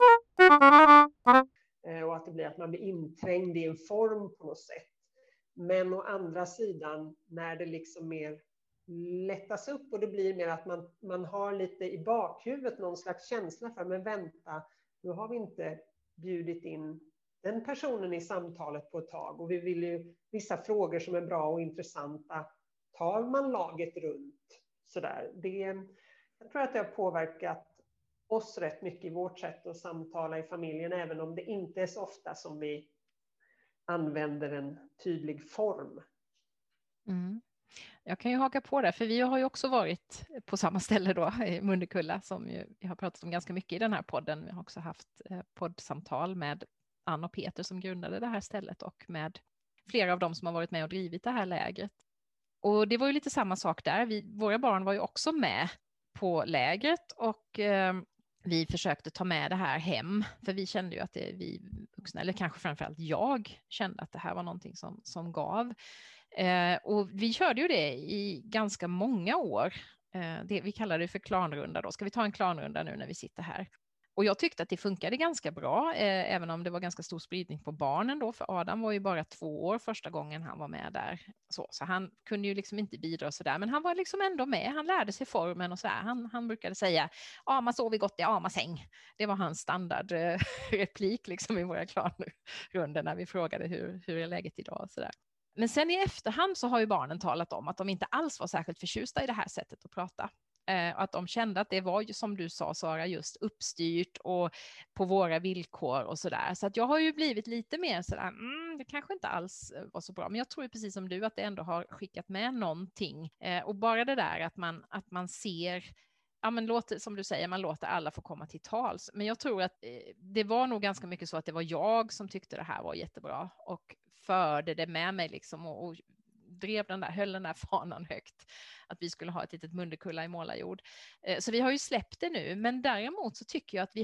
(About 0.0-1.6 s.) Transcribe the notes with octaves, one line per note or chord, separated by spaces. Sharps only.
B4
A#4
F#4
D4
C#4
D4
D#4
D4
B3
C4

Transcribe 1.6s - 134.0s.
Eh, och att det blir att man blir inträngd i en form på något sätt. Men å andra sidan när det liksom mer lättas upp och det blir mer att man, man har lite i bakhuvudet någon slags känsla för, men vänta, nu har vi inte bjudit in den personen i samtalet på ett tag och vi vill ju vissa frågor som är bra och intressanta tar man laget runt sådär. Det, jag tror att det har påverkat oss rätt mycket i vårt sätt att samtala i familjen, även om det inte är så ofta som vi använder en tydlig form. Mm. Jag kan ju haka på där, för vi har ju också varit på samma ställe då, i Mundekulla, som ju, vi har pratat om ganska mycket i den här podden. Vi har också haft eh, poddsamtal med Ann och Peter som grundade det här stället och med flera av dem som har varit med och drivit det här lägret. Och det var ju lite samma sak där. Vi, våra barn var ju också med på lägret och eh, vi försökte ta med det här hem, för vi kände ju att det, vi vuxna, eller kanske framförallt jag, kände att det här var någonting som, som gav. Eh, och vi körde ju det i ganska många år. Eh, det, vi kallar det för klanrunda då. Ska vi ta en klanrunda nu när vi sitter här? Och jag tyckte att det funkade ganska bra, eh, även om det var ganska stor spridning på barnen då, för Adam var ju bara två år första gången han var med där. Så, så han kunde ju liksom inte bidra så där, men han var liksom ändå med. Han lärde sig formen och så där. Han, han brukade säga, ama sover gott i ama-säng. Det var hans standardreplik eh, liksom i våra klanrundor när vi frågade hur, hur är läget idag och så där. Men sen i efterhand så har ju barnen talat om att de inte alls var särskilt förtjusta i det här sättet att prata. Eh, att de kände att det var ju som du sa Sara, just uppstyrt och på våra villkor och så där. Så att jag har ju blivit lite mer så där, mm, det kanske inte alls eh, var så bra, men jag tror precis som du att det ändå har skickat med någonting. Eh, och bara det där att man, att man ser ja, men låt, som du säger, man låter alla få komma till tals. Men jag tror att eh, det var nog ganska mycket så att det var jag som tyckte det här var jättebra och förde det med mig liksom och, och drev den där, höll den där fanan högt, att vi skulle ha ett litet Mundekulla i målarjord. Eh, så vi har ju släppt det nu, men däremot så tycker jag att vi